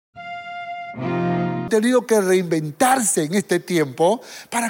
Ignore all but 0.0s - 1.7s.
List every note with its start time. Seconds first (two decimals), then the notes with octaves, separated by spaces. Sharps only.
0.17 F5
0.97 C3 F3 A#3 D#4 F4